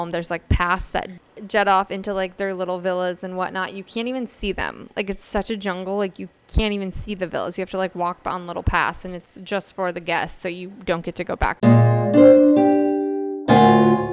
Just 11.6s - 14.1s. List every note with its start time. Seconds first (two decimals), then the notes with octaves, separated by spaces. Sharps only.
11.63 A#2 G#3
12.14 D4 C5
12.56 G4
13.48 D2 A2 F4 A#4 F#5 G#5